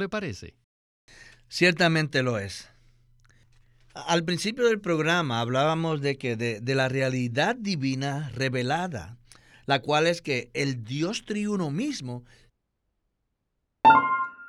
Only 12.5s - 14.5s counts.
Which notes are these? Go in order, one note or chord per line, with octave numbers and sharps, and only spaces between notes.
A5
F6
C6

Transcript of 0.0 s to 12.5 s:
le parece? Ciertamente lo es. Al principio del programa hablábamos de que de, la realidad divina revelada la cual es que el Dios triuno mismo,